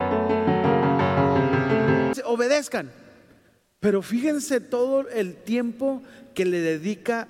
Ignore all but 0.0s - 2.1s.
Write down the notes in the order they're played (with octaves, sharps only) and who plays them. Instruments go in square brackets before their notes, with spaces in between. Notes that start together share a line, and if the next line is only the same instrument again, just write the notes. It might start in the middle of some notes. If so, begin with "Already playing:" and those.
Already playing: [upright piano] F#2 B3
A3
A3
F#3
C#3 A#3
C#3
F#2
C#3
C3
C3
A3
C3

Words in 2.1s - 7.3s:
dice, obedezcan. Pero fíjense todo el tiempo que le dedica